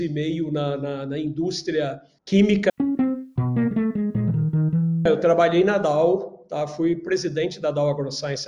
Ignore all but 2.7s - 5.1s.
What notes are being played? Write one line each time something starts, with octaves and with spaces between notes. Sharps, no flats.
C#4
C4
B2
A#3
G#3
A3
G#3
A#2 G#3
E3
D#3
D#3
E3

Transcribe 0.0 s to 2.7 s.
e meio na, na, na indústria química.